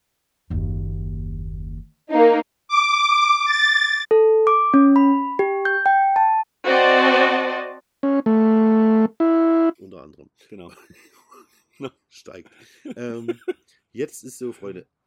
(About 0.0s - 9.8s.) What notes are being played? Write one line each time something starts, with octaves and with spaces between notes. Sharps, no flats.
F#1 D#2
A#3 D#4
D6
A6
A4
D6
C#4
B5
G4
G6
G5
A5
C4 F#4 C5 D5 D#5 A5
C#4
A3
E4